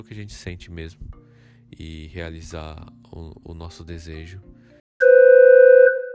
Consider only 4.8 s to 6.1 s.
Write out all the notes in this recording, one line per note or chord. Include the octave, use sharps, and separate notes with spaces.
B4 C5